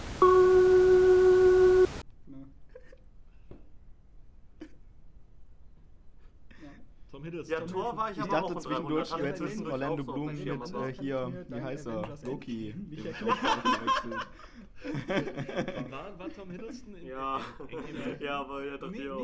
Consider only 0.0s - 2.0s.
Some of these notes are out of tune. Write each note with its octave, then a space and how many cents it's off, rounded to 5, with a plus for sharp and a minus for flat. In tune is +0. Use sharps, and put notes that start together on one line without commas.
F#4 -5